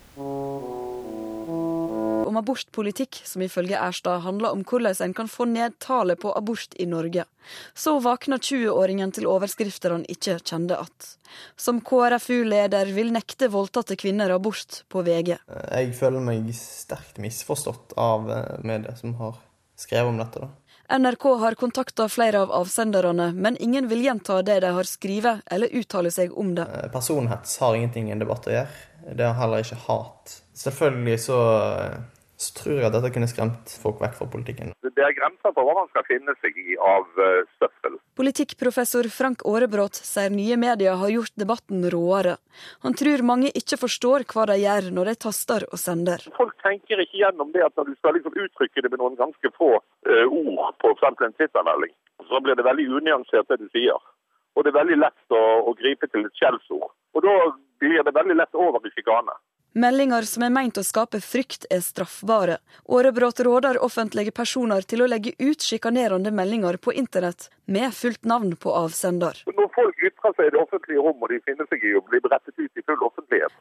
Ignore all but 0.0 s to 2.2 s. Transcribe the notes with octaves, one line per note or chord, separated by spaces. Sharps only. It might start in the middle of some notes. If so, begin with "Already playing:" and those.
C#3
B2
A2
E3
A2